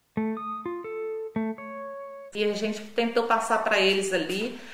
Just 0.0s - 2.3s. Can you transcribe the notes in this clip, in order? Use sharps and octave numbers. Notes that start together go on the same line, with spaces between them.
A3
D#6
F4
A4
A3
C#5